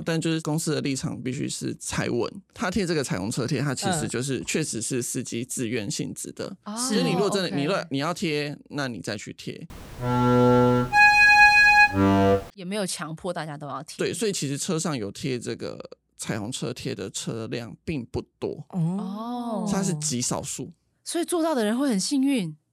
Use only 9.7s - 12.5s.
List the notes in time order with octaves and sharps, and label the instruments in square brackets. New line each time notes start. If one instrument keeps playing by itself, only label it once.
[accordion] B2
G#5
G2